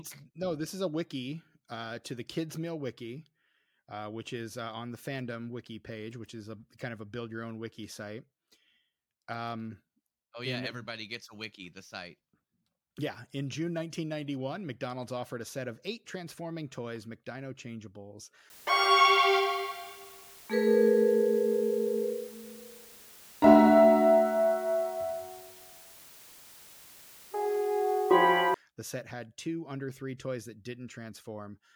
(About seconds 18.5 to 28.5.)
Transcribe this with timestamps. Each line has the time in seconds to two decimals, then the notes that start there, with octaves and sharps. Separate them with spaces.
18.68 G4 F5 C#6
20.50 A3 G#4 A#4 B4
23.42 A3 D4 F#4 E5 A#5
27.34 F#4 G#4
28.11 F3 F#4 C#5 G5 B5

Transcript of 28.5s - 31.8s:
The set had two under three toys that didn't transform.